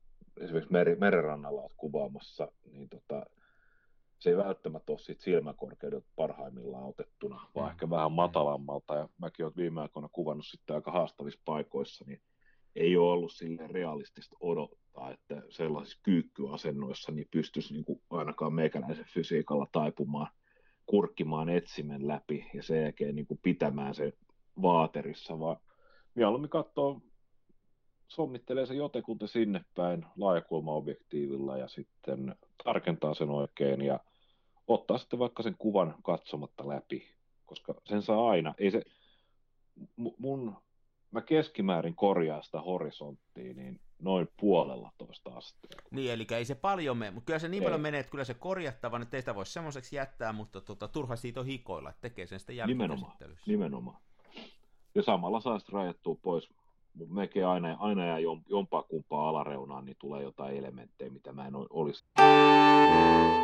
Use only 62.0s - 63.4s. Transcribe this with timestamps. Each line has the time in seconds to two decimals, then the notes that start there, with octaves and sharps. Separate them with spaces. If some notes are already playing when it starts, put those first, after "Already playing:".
62.18 D3 G4 A4
62.86 E2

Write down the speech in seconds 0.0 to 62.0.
esimerkiksi mer- merenrannalla olet kuvaamassa, niin tota, se ei välttämättä ole siitä silmäkorkeudelta parhaimmillaan otettuna, vaan mm. ehkä vähän matalammalta. Ja mäkin olen viime aikoina kuvannut sitten aika haastavissa paikoissa, niin ei ole ollut sille realistista odottaa, että sellaisissa kyykkyasennoissa niin pystyisi niin kuin ainakaan meikäläisen fysiikalla taipumaan, kurkkimaan etsimen läpi ja sen jälkeen niin kuin pitämään se vaaterissa, vaan mieluummin katsoo, sommittelee se jotekunta sinne päin laajakulmaobjektiivilla ja sitten tarkentaa sen oikein ja ottaa sitten vaikka sen kuvan katsomatta läpi, koska sen saa aina, ei se, mun, mä keskimäärin korjaan sitä horisonttia, niin noin puolella toista asteella. Niin, eli ei se paljon mene, mutta kyllä se niin ei. paljon menee, että kyllä se korjattava, että ei sitä voi semmoiseksi jättää, mutta tota, turha siitä on hikoilla, että tekee sen sitten Nimenomaan, nimenomaan. Ja samalla saa sitten rajattua pois melkein aina, aina ja jompaa kumpaa alareunaan, niin tulee jotain elementtejä, mitä mä en olisi